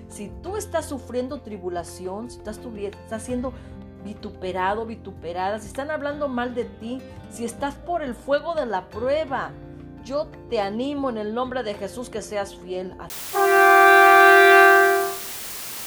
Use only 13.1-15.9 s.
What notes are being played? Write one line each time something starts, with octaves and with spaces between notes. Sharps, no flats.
F4 G4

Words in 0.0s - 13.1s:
si tú estás sufriendo tribulación, si estás, estás siendo vituperado, vituperada, si están hablando mal de ti, si estás por el fuego de la prueba, yo te animo en el nombre de Jesús que seas fiel a